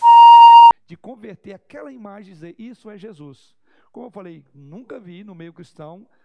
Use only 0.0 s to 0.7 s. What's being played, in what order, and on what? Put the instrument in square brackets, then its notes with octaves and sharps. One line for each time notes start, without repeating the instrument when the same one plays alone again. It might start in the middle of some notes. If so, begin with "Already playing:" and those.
[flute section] A#5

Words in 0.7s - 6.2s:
de converter aquela imagem e dizer, isso é Jesus. Como eu falei, nunca vi no meio cristão